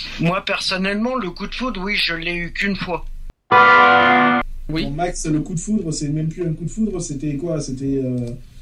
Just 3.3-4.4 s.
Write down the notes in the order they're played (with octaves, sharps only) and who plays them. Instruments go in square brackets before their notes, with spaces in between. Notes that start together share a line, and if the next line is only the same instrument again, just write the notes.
[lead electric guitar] B3 D5 [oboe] F4 [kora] B4 [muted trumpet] F#5